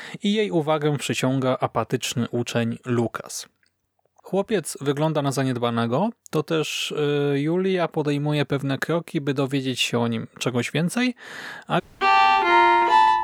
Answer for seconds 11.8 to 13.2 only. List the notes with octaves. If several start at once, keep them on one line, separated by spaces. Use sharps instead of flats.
G4 A5
F4 A#5
A5 B5